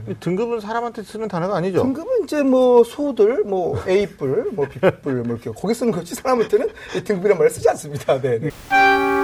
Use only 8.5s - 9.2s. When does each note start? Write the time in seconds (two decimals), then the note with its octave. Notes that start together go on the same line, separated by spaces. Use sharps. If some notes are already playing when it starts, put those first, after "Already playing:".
8.71 C#4 G4 G5